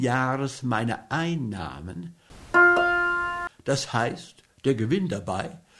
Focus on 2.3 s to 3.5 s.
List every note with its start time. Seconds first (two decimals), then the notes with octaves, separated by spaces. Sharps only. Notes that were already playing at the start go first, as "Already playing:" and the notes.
2.54 F4
2.76 F5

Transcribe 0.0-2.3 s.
Jahres meine Einnahmen,